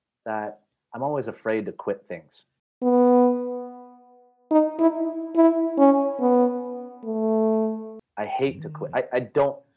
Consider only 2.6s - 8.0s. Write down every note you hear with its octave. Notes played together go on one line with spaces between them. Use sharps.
B3
D#4
E4
E4
C#4
B3
A3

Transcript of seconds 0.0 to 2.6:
that I'm always afraid to quit things.